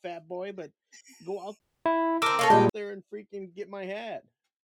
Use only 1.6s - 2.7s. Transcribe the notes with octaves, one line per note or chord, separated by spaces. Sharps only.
E4
C4 A#4 D6 E6
A#3 C#4 A4
A#2 G3 G#3 D#4 G4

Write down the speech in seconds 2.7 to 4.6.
there and freaking get my hat.